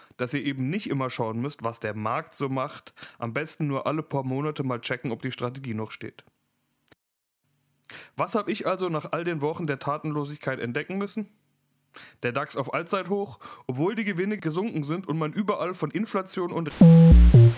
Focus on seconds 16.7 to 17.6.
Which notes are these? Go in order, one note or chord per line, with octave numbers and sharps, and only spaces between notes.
E3
A#1
A#2